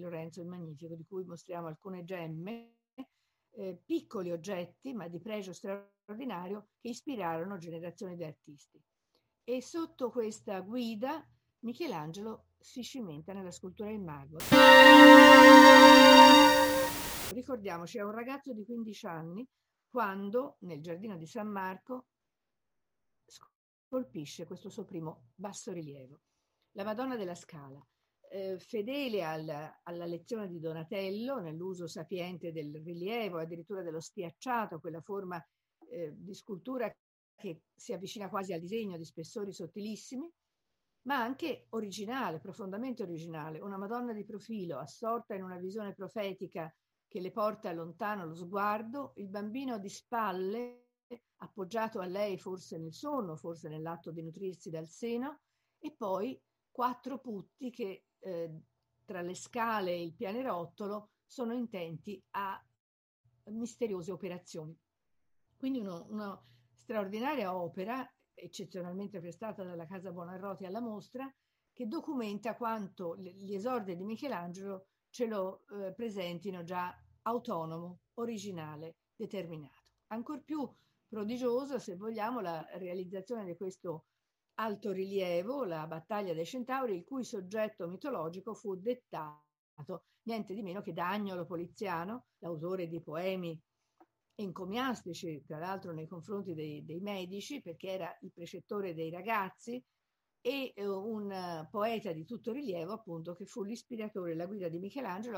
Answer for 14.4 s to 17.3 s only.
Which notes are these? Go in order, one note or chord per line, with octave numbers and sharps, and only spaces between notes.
C4 D4 C5 A#5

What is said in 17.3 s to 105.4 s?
Ricordiamoci, è un ragazzo di 15 anni quando nel giardino di San Marco colpisce questo suo primo bassorilievo. La Madonna della Scala, eh, fedele al, alla lezione di Donatello nell'uso sapiente del rilievo, addirittura dello stiacciato, quella forma eh, di scultura che si avvicina quasi al disegno di spessori sottilissimi, ma anche originale, profondamente originale, una Madonna di profilo, assorta in una visione profetica che le porta lontano lo sguardo, il bambino di spalle, appoggiato a lei forse nel sonno, forse nell'atto di nutrirsi dal seno, e poi quattro putti che eh, tra le scale e il pianerottolo sono intenti a misteriose operazioni. Quindi uno, una straordinaria opera eccezionalmente prestata dalla Casa Buonarroti alla mostra, che documenta quanto gli esordi di Michelangelo ce lo eh, presentino già autonomo, originale, determinato. Ancor più prodigiosa, se vogliamo, la realizzazione di questo alto rilievo, la battaglia dei Centauri, il cui soggetto mitologico fu dettato niente di meno che da Agnolo Poliziano, l'autore di poemi encomiastici, tra l'altro nei confronti dei, dei, medici, perché era il precettore dei ragazzi, e eh, un poeta di tutto rilievo, appunto, che fu l'ispiratore, la guida di Michelangelo